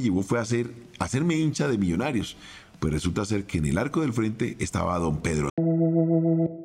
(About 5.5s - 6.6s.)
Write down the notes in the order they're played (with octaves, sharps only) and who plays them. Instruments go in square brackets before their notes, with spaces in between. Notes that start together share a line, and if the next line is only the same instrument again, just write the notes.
[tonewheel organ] E3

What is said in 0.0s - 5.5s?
llevó fue a, hacer, hacerme hincha de millonarios, pues resulta ser que en el arco del frente estaba don Pedro